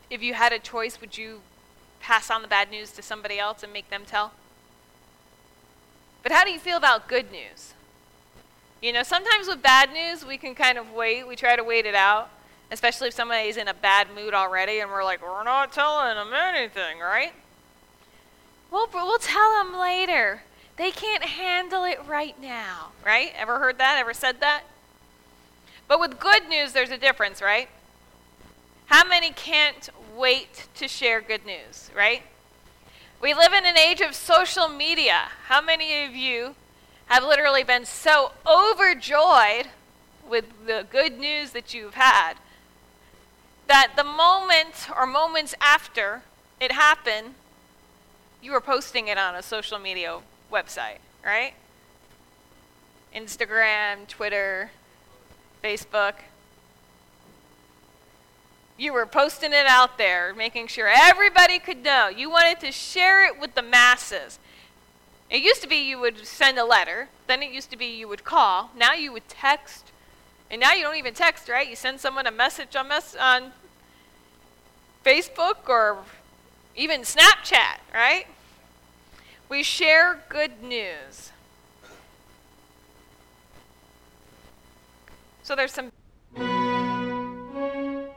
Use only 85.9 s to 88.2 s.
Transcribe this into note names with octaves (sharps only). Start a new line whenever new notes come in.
B2 F#3 B3 B4
C#4 C#5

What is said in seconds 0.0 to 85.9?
if you had a choice, would you pass on the bad news to somebody else and make them tell? But how do you feel about good news? You know, sometimes with bad news, we can kind of wait. We try to wait it out, especially if somebody's in a bad mood already and we're like, we're not telling them anything, right? Well, we'll tell them later. They can't handle it right now, right? Ever heard that? Ever said that? But with good news, there's a difference, right? How many can't wait to share good news, right? We live in an age of social media. How many of you have literally been so overjoyed with the good news that you've had that the moment or moments after it happened, you were posting it on a social media website, right? Instagram, Twitter, Facebook. You were posting it out there, making sure everybody could know. You wanted to share it with the masses. It used to be you would send a letter, then it used to be you would call, now you would text, and now you don't even text, right? You send someone a message on, mes- on Facebook or even Snapchat, right? We share good news. So there's some